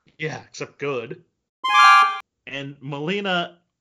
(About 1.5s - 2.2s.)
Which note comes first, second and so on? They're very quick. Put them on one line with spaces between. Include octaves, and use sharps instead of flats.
C6 G#5 D6 F6 G5